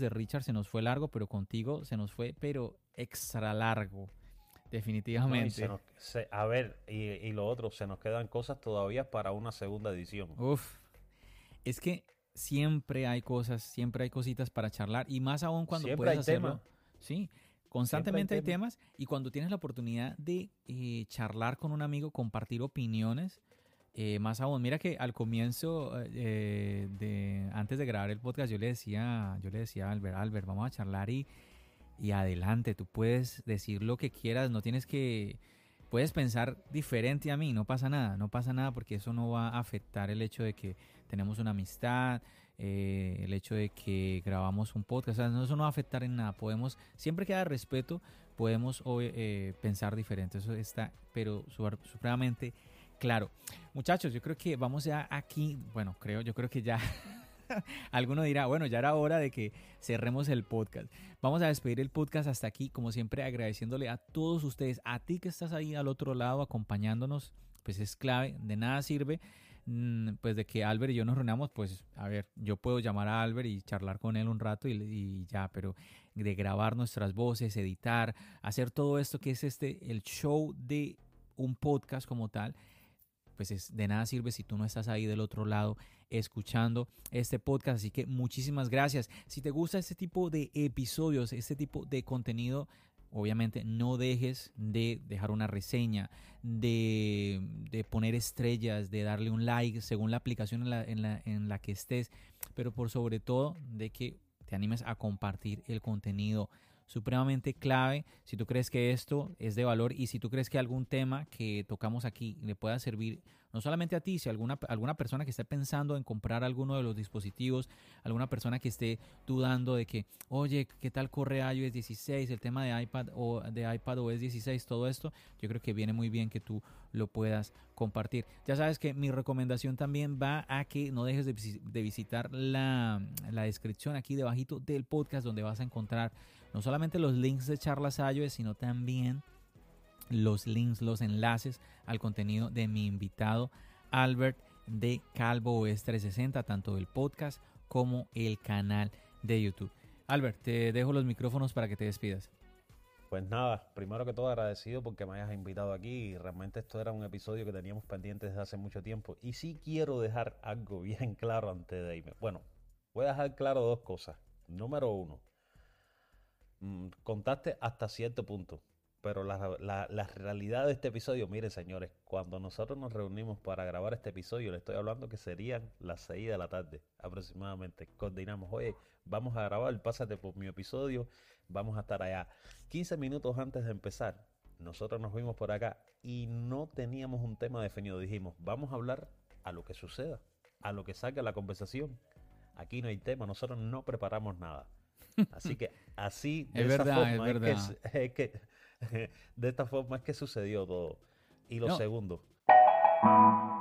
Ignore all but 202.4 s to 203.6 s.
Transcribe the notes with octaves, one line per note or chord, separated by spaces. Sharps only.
D#5 F#5
E5 G#5
E5 G#5
A2 G#3 B3 E4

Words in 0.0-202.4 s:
de Richard se nos fue largo, pero contigo se nos fue, pero extra largo. Definitivamente. a ver, y, lo otro, se nos quedan cosas todavía para una segunda edición. Uf, es que siempre hay cosas, siempre hay cositas para charlar y más aún cuando puedes hacerlo. Sí, constantemente hay, temas y cuando tienes la oportunidad de eh, charlar con un amigo, compartir opiniones, eh, más aún, mira que al comienzo, eh, de, antes de grabar el podcast, yo le decía, yo le decía a Albert, Albert, vamos a charlar y y adelante, tú puedes decir lo que quieras, no tienes que, puedes pensar diferente a mí, no pasa nada, no pasa nada porque eso no va a afectar el hecho de que tenemos una amistad, eh, el hecho de que grabamos un podcast, eso no va a afectar en nada, podemos, siempre que haya respeto, podemos eh, pensar diferente, eso está, pero supremamente claro. Muchachos, yo creo que vamos ya aquí, bueno, creo, yo creo que ya Alguno dirá, bueno, ya era hora de que cerremos el podcast. Vamos a despedir el podcast hasta aquí, como siempre, agradeciéndole a todos ustedes, a ti que estás ahí al otro lado acompañándonos, pues es clave, de nada sirve pues de que Albert y yo nos reunamos, pues a ver, yo puedo llamar a Albert y charlar con él un rato y, y, ya, pero de grabar nuestras voces, editar, hacer todo esto que es este, el show de un podcast como tal, pues es, de nada sirve si tú no estás ahí del otro lado escuchando este podcast. Así que muchísimas gracias. Si te gusta este tipo de episodios, este tipo de contenido, obviamente no dejes de dejar una reseña, de, de, poner estrellas, de darle un like según la aplicación en la, en, la, en la que estés, pero por sobre todo de que te animes a compartir el contenido supremamente clave. Si tú crees que esto es de valor y si tú crees que algún tema que tocamos aquí le pueda servir no solamente a ti, si alguna, alguna persona que esté pensando en comprar alguno de los dispositivos, alguna persona que esté dudando de que, oye, ¿qué tal corre iOS 16, el tema de iPad o de iPad OS 16, todo esto? Yo creo que viene muy bien que tú lo puedas compartir. Ya sabes que mi recomendación también va a que no dejes de, visitar la, la descripción aquí debajito del podcast donde vas a encontrar no solamente los links de charlas iOS, sino también los links, los enlaces al contenido de mi invitado Albert de Calvo OS 360, tanto el podcast como el canal de YouTube. Albert, te dejo los micrófonos para que te despidas. Pues nada, primero que todo agradecido porque me hayas invitado aquí. Realmente esto era un episodio que teníamos pendiente desde hace mucho tiempo. Y sí quiero dejar algo bien claro antes de irme. Bueno, voy a dejar claro dos cosas. Número uno, mm, contaste hasta cierto punto pero la, realidad de este episodio, miren señores, cuando nosotros nos reunimos para grabar este episodio, le estoy hablando que serían las 6 de la tarde aproximadamente. Coordinamos, oye, vamos a grabar, pásate por mi episodio, vamos a estar allá. 15 minutos antes de empezar, nosotros nos vimos por acá y no teníamos un tema definido. Dijimos, vamos a hablar a lo que suceda, a lo que salga la conversación. Aquí no hay tema, nosotros no preparamos nada. Así que así de es verdad, es, verdad. es que de esta forma es que sucedió todo. Y lo segundo.